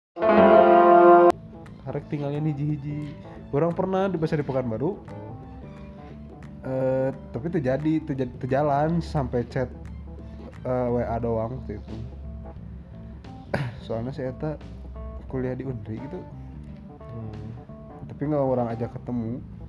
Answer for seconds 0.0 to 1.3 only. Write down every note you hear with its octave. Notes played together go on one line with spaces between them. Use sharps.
F3 A3
G#3
G3 A3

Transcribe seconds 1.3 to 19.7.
harek tinggalnya hiji-hiji. Orang pernah di pasar di Pekanbaru. Eh tapi itu jadi itu jadi itu jalan sampai chat eh, WA doang waktu itu soalnya saya eta kuliah di Undri gitu. Hmm. tapi nggak orang ajak ketemu.